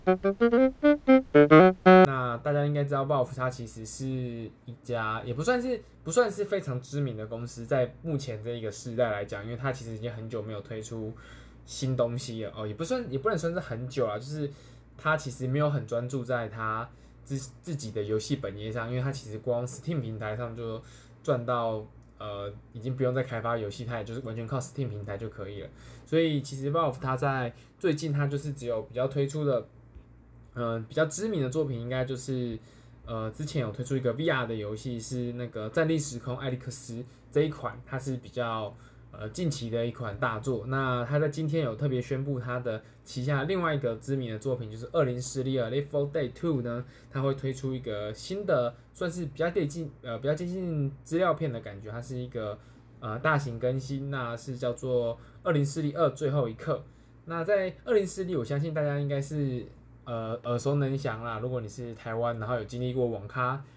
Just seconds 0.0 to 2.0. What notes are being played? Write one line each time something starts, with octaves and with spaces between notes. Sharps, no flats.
F#3
G3
A#3
A#3
C4
D4
C4
D3
D#3
F#3
F#3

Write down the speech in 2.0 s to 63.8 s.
那大家应该知道，Valve 它其实是一家也不算是不算是非常知名的公司，在目前这一个时代来讲，因为它其实已经很久没有推出 新东西了哦，也不算也不能算是很久啊，就是它其实没有很专注在它 自自己的游戏本业上，因为它其实光 Steam 平台上就 赚到。呃，已经不用再开发游戏，它也就是完全靠 Steam 平台就可以了。所以其实 Valve 它在最近它就是只有比较推出的，呃，比较知名的作品应该就是 呃之前有推出一个 VR 的游戏是那个《战地时空：艾利克斯》这一款，它是比较。呃，近期的一款大作，那它在今天有特别宣布它的旗下另外一个知名的作品，就是《恶灵诗丽尔 Left 4 Dead 2》呢，它会推出一个新的，算是比较接近呃比较接近资料片的感觉，它是一个 呃大型更新，那是叫做《恶灵诗丽二最后一刻》。那在《恶灵诗丽》，我相信大家应该是呃耳熟能详啦。如果你是台湾，然后有经历过网咖。